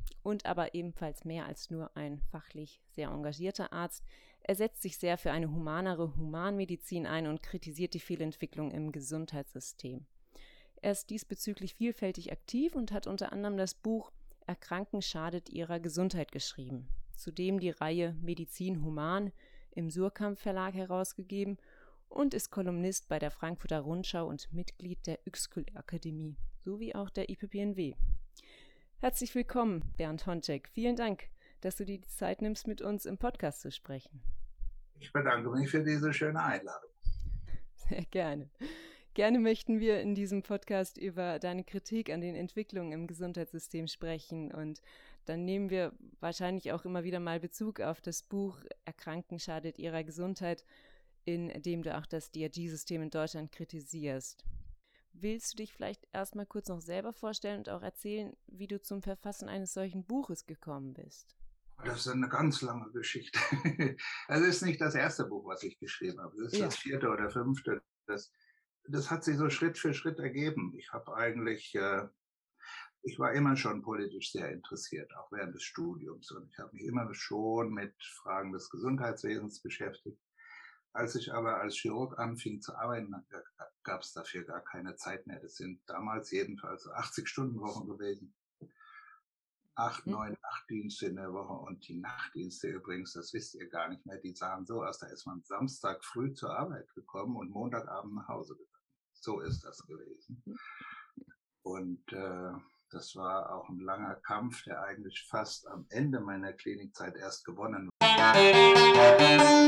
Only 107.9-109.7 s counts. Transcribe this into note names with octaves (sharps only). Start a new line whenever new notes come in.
A3
A2
G3
A#3
A#3
A#2
D3
D4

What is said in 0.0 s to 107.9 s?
und aber ebenfalls mehr als nur ein fachlich sehr engagierter Arzt. Er setzt sich sehr für eine humanere Humanmedizin ein und kritisiert die Fehlentwicklung im Gesundheitssystem. Er ist diesbezüglich vielfältig aktiv und hat unter anderem das Buch Erkranken schadet ihrer Gesundheit geschrieben zudem die Reihe Medizin Human im Surkamp Verlag herausgegeben und ist Kolumnist bei der Frankfurter Rundschau und Mitglied der Yxkul Akademie sowie auch der IPPNW. Herzlich willkommen, Bernd Honczek. Vielen Dank, dass du dir die Zeit nimmst, mit uns im Podcast zu sprechen. Ich bedanke mich für diese schöne Einladung. Sehr gerne. Gerne möchten wir in diesem Podcast über deine Kritik an den Entwicklungen im Gesundheitssystem sprechen und dann nehmen wir wahrscheinlich auch immer wieder mal Bezug auf das Buch Erkranken schadet ihrer Gesundheit, in dem du auch das DRG-System in Deutschland kritisierst. Willst du dich vielleicht erstmal kurz noch selber vorstellen und auch erzählen, wie du zum Verfassen eines solchen Buches gekommen bist? Das ist eine ganz lange Geschichte. Es ist nicht das erste Buch, was ich geschrieben habe. Es ist ja. das vierte oder fünfte. Das das hat sich so Schritt für Schritt ergeben. Ich habe eigentlich, äh, ich war immer schon politisch sehr interessiert, auch während des Studiums. Und ich habe mich immer schon mit Fragen des Gesundheitswesens beschäftigt. Als ich aber als Chirurg anfing zu arbeiten, gab es dafür gar keine Zeit mehr. Das sind damals jedenfalls 80 Stunden Wochen gewesen. Acht, mhm. neun Nachtdienste in der Woche und die Nachtdienste übrigens, das wisst ihr gar nicht mehr, die sahen so aus, da ist man Samstag früh zur Arbeit gekommen und Montagabend nach Hause gegangen. So ist das gewesen. Und äh, Das war auch ein langer Kampf, der eigentlich fast am Ende meiner Klinikzeit erst gewonnen